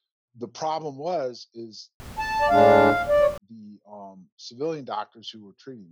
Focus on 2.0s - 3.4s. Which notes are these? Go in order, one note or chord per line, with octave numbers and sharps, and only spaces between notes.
A5
D5
A2 G#3 D4 F5
D5
C#5